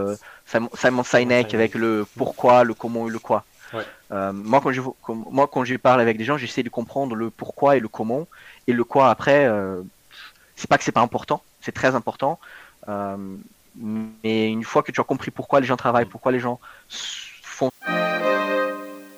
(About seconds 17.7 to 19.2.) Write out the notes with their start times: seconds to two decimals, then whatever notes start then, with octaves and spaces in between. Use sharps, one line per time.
17.86 F3 A3 D4 D#5 G5
18.22 G3 D4 C5 D#5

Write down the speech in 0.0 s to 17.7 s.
Simon Sinek avec le pourquoi, le comment et le quoi. moi, quand je, moi, quand je parle avec des gens, j'essaie de comprendre le pourquoi et le comment. Et le quoi après, c'est pas que c'est pas important, c'est très important. Mais une fois que tu as compris pourquoi les gens travaillent, pourquoi les gens font